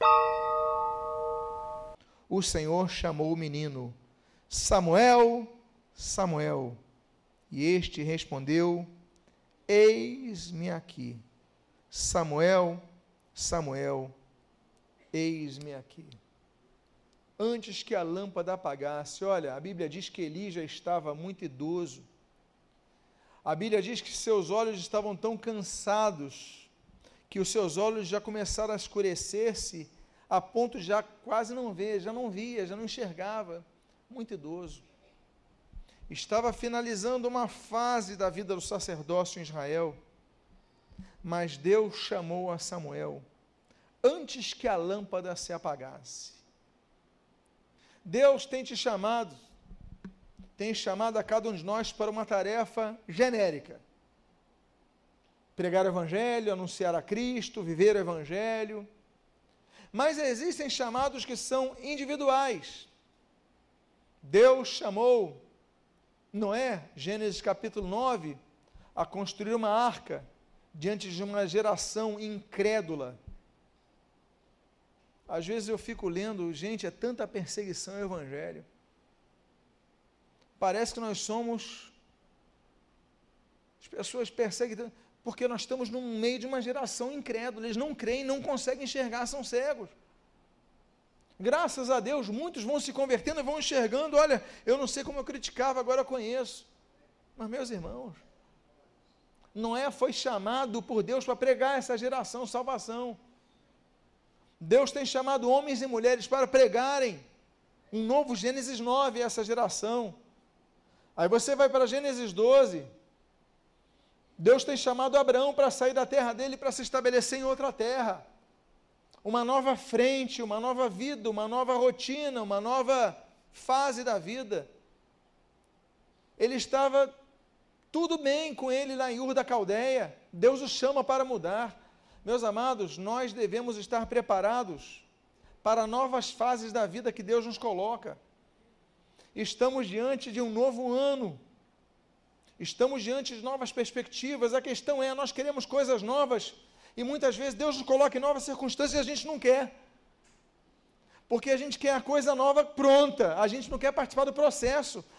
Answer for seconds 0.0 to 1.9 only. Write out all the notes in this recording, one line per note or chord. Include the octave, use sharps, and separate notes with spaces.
A#4 D#5 A5 C#6 D#6